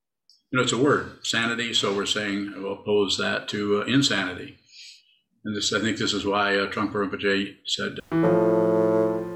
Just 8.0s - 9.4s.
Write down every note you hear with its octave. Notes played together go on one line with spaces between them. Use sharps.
E3
A2 F3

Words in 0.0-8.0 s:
you know it's a word, sanity. So we're saying we'll oppose that to uh, insanity, and this I think this is why uh, Trungpa Rinpoche said.